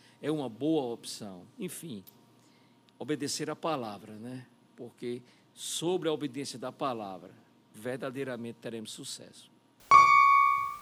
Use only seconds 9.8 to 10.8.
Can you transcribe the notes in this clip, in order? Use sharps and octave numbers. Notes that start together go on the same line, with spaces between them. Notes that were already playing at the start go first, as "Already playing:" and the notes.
C#6 D6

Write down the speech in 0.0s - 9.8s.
É uma boa opção. Enfim, obedecer a palavra, né? Porque sobre a obediência da palavra, verdadeiramente teremos sucesso.